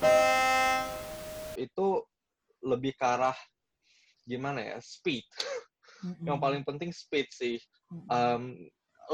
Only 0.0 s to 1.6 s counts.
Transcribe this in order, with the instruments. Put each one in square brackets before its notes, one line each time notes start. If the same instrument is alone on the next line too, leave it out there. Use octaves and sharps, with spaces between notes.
[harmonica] C4 [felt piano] D#5